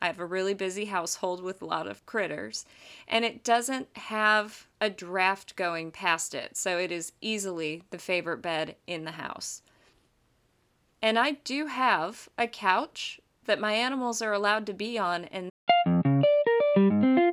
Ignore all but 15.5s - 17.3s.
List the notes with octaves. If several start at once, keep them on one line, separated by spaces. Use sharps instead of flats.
F5
F2
C#3
D5
A#4
D5
G3
G#2
C4
F4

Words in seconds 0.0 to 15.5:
I have a really busy household with a lot of critters. And it doesn't have a draft going past it, so it is easily the favorite bed in the house. And I do have a couch that my animals are allowed to be on, and